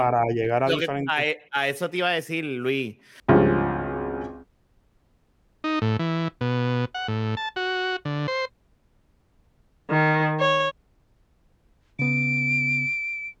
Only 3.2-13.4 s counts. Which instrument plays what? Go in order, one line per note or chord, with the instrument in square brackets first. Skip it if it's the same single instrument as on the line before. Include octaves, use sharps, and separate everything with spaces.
[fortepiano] G#1 C#2 G2 F3
[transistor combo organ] D#4
A2
E3
B2
F#5
A2
A5
F#4
D3
C5
[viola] D#3
C#5
[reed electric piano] C#3 B3 [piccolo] D7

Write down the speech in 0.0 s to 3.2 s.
para llegar a Lo que- diferentes. a, e- a eso te iba a decir, Luis,